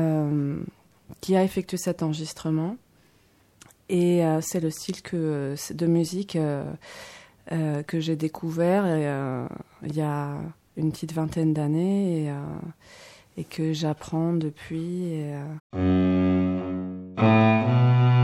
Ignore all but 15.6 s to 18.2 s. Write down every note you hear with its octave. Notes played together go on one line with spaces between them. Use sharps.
F#2
A2
B2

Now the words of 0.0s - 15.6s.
qui a effectué cet enregistrement. Et c'est le style que, de musique euh, que j'ai découvert euh, il y a une petite vingtaine d'années et, euh, et que j'apprends depuis et, euh,